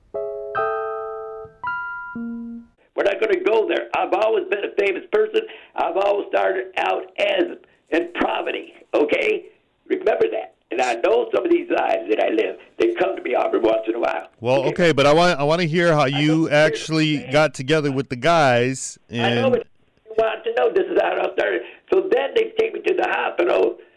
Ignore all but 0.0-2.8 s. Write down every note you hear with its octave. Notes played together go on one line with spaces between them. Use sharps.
G#4 C#5 E5
A4 E5 G5 D#6 E6 G6
B5 F6
A#3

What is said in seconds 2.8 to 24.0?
We're not going to go there. I've always been a famous person. I've always started out as in poverty, okay? Remember that. And I know some of these lives that I live, well, okay, but I want I want to hear how you actually got together with the guys And... I know what you want to know. This is how it all started. So then they take me to the hospital.